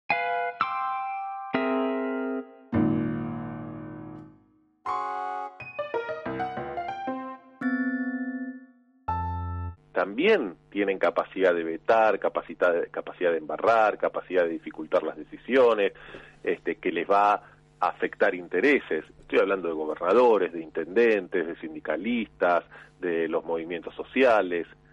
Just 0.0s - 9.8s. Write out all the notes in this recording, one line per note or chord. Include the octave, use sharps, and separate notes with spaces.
B4 F5 G#5
G5 C6 D6 E6
C4 G#4 A#4 E5
G#1 A#2
C#4 F#4 G#4 F#5 C6 C#6
D#7
D5
A#4
D#5
C2
F#5
C#2
F5
G5
C4
B3 C4 A6
F2 A5 E6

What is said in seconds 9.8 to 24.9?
también tienen capacidad de vetar, capacidad de, capacidad de embarrar, capacidad de dificultar las decisiones, este, que les va a afectar intereses. Estoy hablando de gobernadores, de intendentes, de sindicalistas, de los movimientos sociales.